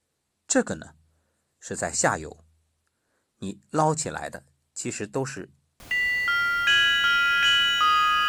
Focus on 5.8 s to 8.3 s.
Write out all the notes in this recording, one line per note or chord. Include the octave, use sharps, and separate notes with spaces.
B6 F7
F6
G#6 D#7 F#7
F6
G#6 D#7 F#7
D#6